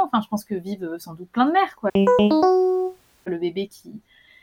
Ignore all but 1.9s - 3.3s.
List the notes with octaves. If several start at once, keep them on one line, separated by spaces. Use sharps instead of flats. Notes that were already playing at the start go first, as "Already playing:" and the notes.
G3
B4
G#3
D#4
F#4